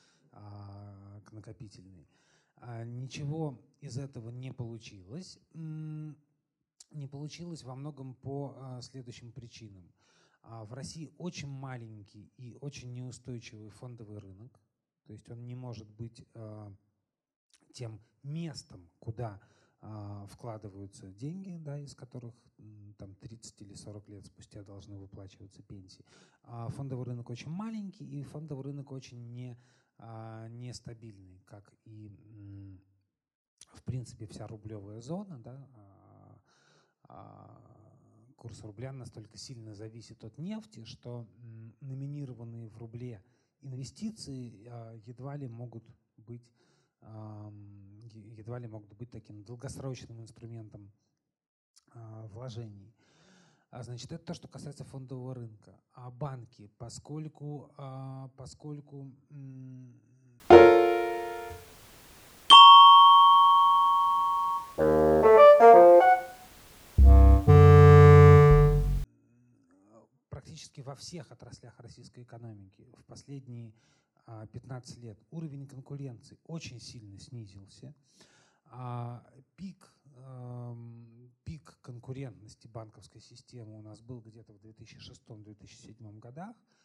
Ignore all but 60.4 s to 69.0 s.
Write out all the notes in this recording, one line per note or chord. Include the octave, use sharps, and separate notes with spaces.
F4 A4 A#4 C#5
A#5 C#6 G7
D#2
A3
D5
A#3
F3
F#5
C2 G2
F#2 D3
F#1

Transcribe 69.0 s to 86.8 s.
практически во всех отраслях российской экономики в последние 15 а, лет уровень конкуренции очень сильно снизился, пик, пик конкурентности банковской системы у нас был где-то в 2006-2007 годах.